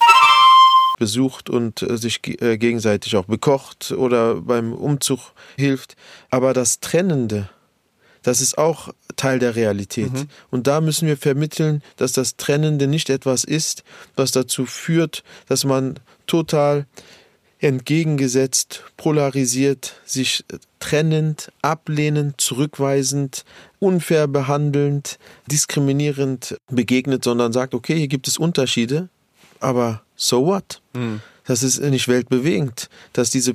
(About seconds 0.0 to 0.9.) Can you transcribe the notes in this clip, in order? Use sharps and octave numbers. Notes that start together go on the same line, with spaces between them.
A#5
E6
C6
D6
C6